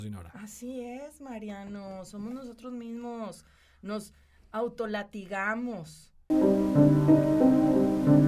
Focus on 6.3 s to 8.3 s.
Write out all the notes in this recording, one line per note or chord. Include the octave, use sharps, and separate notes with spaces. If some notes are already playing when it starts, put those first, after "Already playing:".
Already playing: C4 D#4
G3
D3
D#4
C4
G3
D3